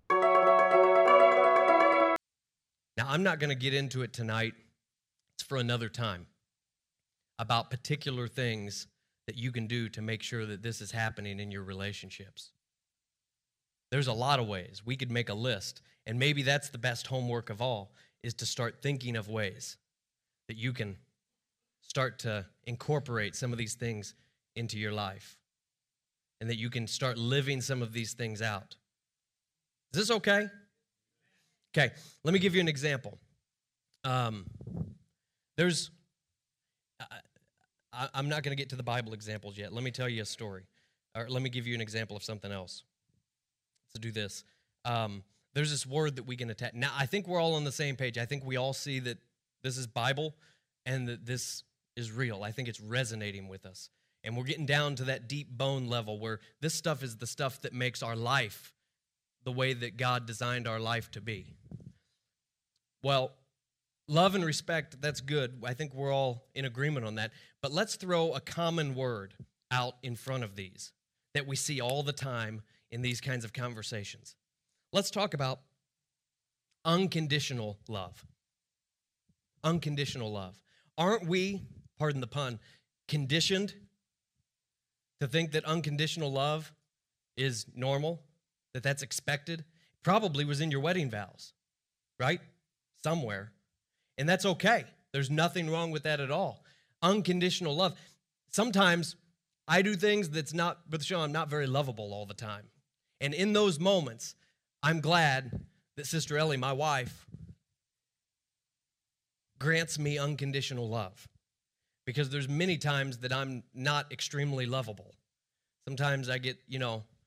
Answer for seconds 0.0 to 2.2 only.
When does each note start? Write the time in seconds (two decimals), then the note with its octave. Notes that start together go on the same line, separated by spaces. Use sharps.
0.10 F#3 C#5
0.22 E5
0.35 C#5
0.42 F#3 E5
0.59 C#5
0.71 F#3 E5
0.83 C#5
0.95 E5
1.05 B3 C#5
1.20 E5
1.32 C#5
1.37 B3
1.44 E5
1.56 C#5
1.68 E4 E5
1.80 C#5
1.92 E5
2.00 E4